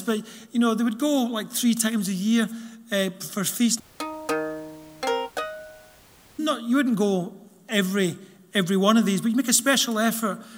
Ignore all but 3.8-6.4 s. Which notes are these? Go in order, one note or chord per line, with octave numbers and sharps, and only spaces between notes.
D#4
D#3 D#4
C4 A#4
D#5 F#5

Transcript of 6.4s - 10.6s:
Not, you wouldn't go every, every one of these, but you make a special effort